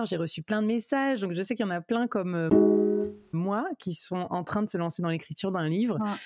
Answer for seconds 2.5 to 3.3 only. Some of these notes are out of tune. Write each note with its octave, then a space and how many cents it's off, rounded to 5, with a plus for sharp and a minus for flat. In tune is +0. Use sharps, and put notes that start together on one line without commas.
G#3 +0 D#4 +30 F#4 +20